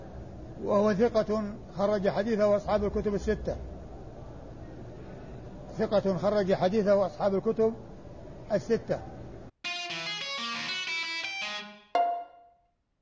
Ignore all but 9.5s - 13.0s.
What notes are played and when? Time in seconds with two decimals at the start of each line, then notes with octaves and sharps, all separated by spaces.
9.65 F4
9.91 E3
10.06 G#4
10.22 C#5
10.38 A#3
10.55 D#2
10.69 F#4
10.89 E4
11.05 E4
11.25 G5
11.42 G#3
11.95 F5